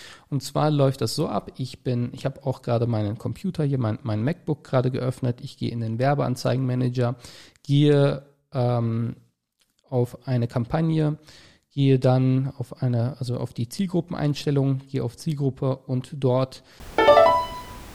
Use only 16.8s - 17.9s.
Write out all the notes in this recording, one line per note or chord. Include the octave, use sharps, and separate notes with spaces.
A4
D5
E5
B5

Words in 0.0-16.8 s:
Und zwar läuft das so ab, ich bin, ich habe auch gerade meinen Computer hier, mein, mein MacBook gerade geöffnet, ich gehe in den Werbeanzeigenmanager, gehe ähm, auf eine Kampagne, gehe dann auf eine, also auf die Zielgruppeneinstellung, gehe auf Zielgruppe und dort